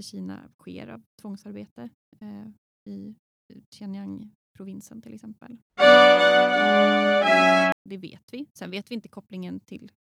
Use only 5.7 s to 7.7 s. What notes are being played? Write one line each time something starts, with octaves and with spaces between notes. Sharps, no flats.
F#3 B3 D4 D5 F#5
D5 F#5
G#3 D4 D5 F#5
F#3 C#4 E5 G#5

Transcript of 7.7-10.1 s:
Det vet vi. Sen vet vi inte kopplingen till,